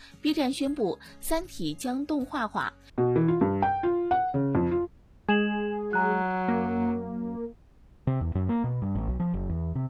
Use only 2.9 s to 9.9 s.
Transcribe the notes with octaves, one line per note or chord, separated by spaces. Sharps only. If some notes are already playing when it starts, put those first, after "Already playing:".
B2
E3
F4
G2
G5
F4
F#5
C#3
F2
F4
G#3 G#4 G#6 E7 F#7
F#3 F#5 A#5 F#6
F#2 A#3
C3
E2
F#2
A#3
B2
G2
A1
B1
F3
F#1
E2
C3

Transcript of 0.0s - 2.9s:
，B 站宣布《三体》将动画化，